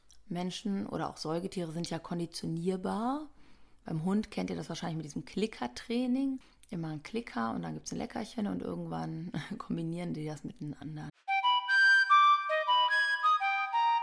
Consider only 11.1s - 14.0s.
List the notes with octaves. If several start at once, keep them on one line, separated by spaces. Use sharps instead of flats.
G5
B5
G6
D6
D#5
B5
G#6
D#6
G5
A#5